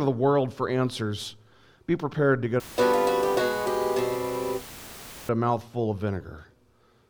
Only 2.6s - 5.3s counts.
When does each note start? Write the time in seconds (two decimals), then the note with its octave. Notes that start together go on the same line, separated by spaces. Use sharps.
2.78 F2 D3 G3 B3 F#4
2.93 F4
3.07 F#4
3.23 G4
3.37 B2 G#3 B3 F#4
3.67 G4
3.96 B2 G3 C4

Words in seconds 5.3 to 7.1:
a mouthful of vinegar.